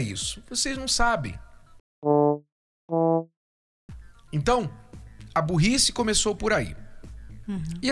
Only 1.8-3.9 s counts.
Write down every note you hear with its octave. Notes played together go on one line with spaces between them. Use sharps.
D3
E3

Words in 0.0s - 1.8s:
isso? Vocês não sabem.